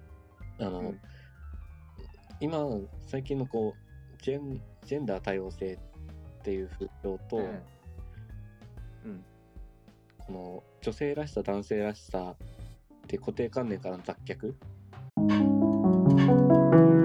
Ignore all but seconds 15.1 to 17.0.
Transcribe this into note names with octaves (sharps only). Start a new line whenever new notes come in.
G#2
C#4
E4
F#3
C#3
B3
E4
E3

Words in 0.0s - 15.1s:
あの、うん。今最近のこうジェンジェンダー多様性っていう風潮と、うん。うんこの女性らしさ男性らしさって固定観念からの脱却。